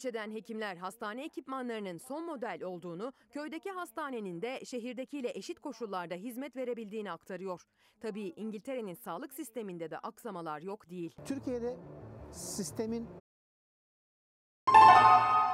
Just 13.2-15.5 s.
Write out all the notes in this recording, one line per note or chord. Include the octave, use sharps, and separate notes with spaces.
C6
A5
C6
F#5
D#6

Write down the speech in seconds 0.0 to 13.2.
eden hekimler hastane ekipmanlarının son model olduğunu, köydeki hastanenin de şehirdekiyle eşit koşullarda hizmet verebildiğini aktarıyor. Tabii İngiltere'nin sağlık sisteminde de aksamalar yok değil. Türkiye'de sistemin